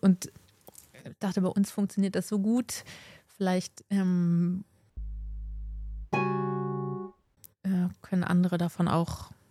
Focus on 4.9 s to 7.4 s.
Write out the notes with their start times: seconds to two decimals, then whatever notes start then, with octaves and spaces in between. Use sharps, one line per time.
4.97 G#1
6.13 C#3 G3 F#4 G#5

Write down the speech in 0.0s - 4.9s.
Und dachte, bei uns funktioniert das so gut. Vielleicht ähm,